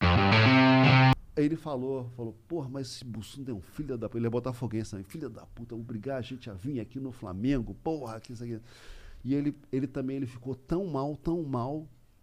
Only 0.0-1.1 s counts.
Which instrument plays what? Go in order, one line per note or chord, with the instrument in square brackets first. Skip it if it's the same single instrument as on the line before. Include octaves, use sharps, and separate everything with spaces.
[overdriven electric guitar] F2
G2
A2
C3
D3
C3